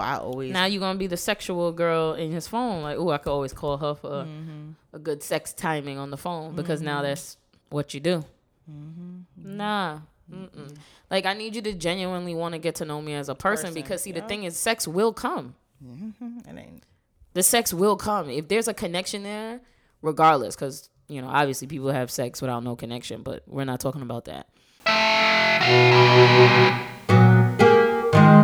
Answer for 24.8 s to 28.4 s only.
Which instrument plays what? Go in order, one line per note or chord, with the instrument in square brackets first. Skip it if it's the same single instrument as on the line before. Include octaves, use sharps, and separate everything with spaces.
[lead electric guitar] F3 E5
[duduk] B2 [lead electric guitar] F#4 F5
[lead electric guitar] A#2 G3
[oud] A#2 F#3 B3
A#3 G4 G#4
D#3 F3 G#3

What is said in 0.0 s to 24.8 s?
I always Now you're gonna be the sexual girl in his phone. Like, oh, I could always call her for Mm-hmm. a good sex timing on the phone because now that's what you do. Mm-hmm. Nah. Mm-mm. Like I need you to genuinely want to get to know me as a person, Person, because see the thing is sex will come. it ain't The sex will come if there's a connection there, regardless. Because you know obviously people have sex without no connection, but we're not talking about that.